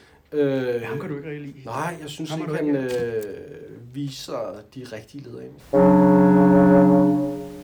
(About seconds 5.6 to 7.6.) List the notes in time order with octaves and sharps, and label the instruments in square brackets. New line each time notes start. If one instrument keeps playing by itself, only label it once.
[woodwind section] C#3 F#3 D4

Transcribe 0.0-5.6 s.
Øh, Ham kan du ikke rigtig lide. Nej, jeg synes Ham ikke, han øh, viser de rigtige ledere.